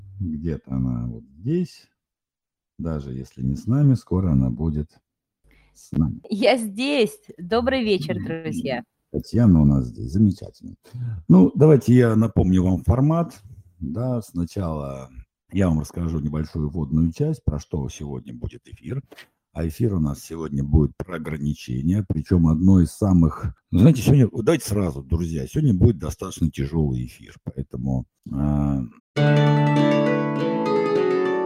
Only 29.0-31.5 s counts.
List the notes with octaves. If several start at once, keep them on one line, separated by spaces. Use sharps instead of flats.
D3 A3 D4 F#5
E5
D5
D5
E5
E5
D3 A3 E4 D5
C#5
B4
E3 A3 C#4
G#4
A4
G#4
F#3 C#4 E4 F#4
A4
D5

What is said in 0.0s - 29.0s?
где-то она вот здесь, даже если не с нами, скоро она будет с нами. Я здесь. Добрый вечер, друзья. Татьяна у нас здесь. Замечательно. Ну, давайте я напомню вам формат. Да, сначала я вам расскажу небольшую вводную часть, про что сегодня будет эфир. А эфир у нас сегодня будет про ограничения, причем одно из самых... Ну, знаете, сегодня, давайте сразу, друзья, сегодня будет достаточно тяжелый эфир, поэтому э,